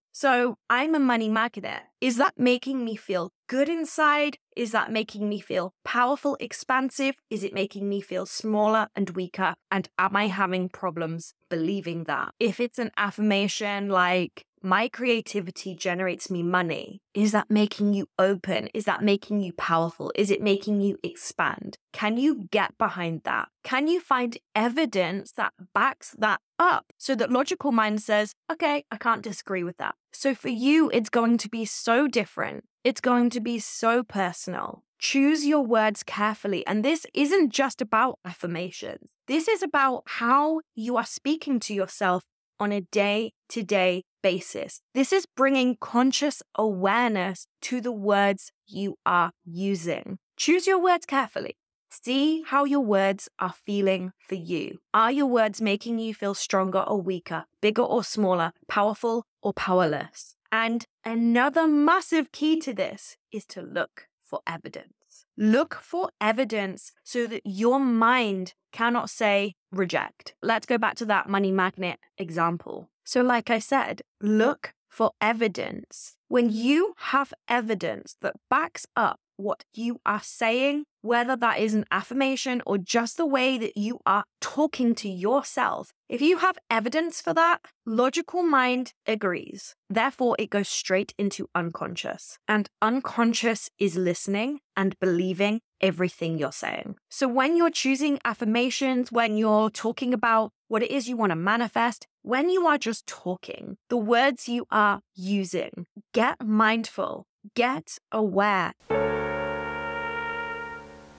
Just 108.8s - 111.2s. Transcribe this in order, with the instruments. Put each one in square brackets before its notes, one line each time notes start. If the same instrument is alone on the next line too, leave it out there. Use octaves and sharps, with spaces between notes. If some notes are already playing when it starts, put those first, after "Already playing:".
[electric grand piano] D2 C#5 [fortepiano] A4 [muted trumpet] A#4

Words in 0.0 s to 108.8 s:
So I'm a money magnet. Is that making me feel good inside? Is that making me feel powerful, expansive? Is it making me feel smaller and weaker? And am I having problems believing that? If it's an affirmation like, my creativity generates me money. Is that making you open? Is that making you powerful? Is it making you expand? Can you get behind that? Can you find evidence that backs that up so that logical mind says, okay, I can't disagree with that. So for you, it's going to be so different. It's going to be so personal. Choose your words carefully. And this isn't just about affirmations. This is about how you are speaking to yourself on a day to day basis. This is bringing conscious awareness to the words you are using. Choose your words carefully. See how your words are feeling for you. Are your words making you feel stronger or weaker, bigger or smaller, powerful or powerless? And another massive key to this is to look for evidence. Look for evidence so that your mind cannot say reject. Let's go back to that money magnet example. So, like I said, look for evidence. When you have evidence that backs up what you are saying, whether that is an affirmation or just the way that you are talking to yourself, if you have evidence for that, logical mind agrees. Therefore, it goes straight into unconscious. And unconscious is listening and believing everything you're saying. So when you're choosing affirmations, when you're talking about what it is you want to manifest, when you are just talking, the words you are using, get mindful Get aware